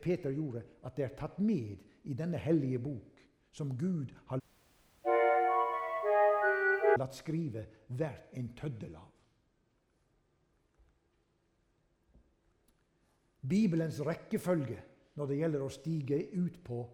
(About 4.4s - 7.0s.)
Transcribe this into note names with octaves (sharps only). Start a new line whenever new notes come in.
F4 A#4 D5 F#5
B5 C#6
E5 C#6
G#4 D#5
G4 F#6
G4 G#4 A#4 E5